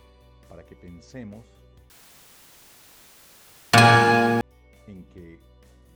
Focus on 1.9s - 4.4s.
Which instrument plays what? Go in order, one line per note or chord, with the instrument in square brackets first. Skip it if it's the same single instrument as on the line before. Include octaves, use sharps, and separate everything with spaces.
[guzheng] A#2 G#5